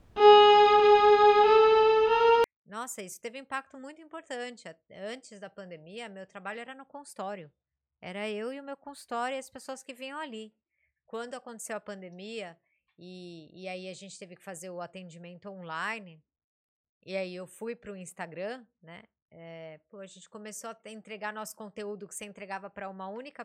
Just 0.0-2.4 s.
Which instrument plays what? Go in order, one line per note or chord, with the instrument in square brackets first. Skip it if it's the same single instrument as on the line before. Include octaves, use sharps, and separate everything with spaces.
[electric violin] G#4
G#4
A4
A#4